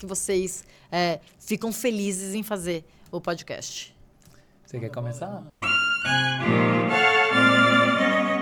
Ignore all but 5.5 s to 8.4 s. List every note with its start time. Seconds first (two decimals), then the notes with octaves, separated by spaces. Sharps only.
5.63 F6
6.04 C3 G#5 F#6
6.40 A#2 D#3 F3 G#3 F4 G4
6.87 A4 C#5 F5 F#5 A5 F6
7.31 A#2 G#3 C4 D5 F6 A6
7.96 G3 B3 C#4 D#5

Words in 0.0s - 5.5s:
que vocês é, ficam felizes em fazer o podcast. Você quer começar?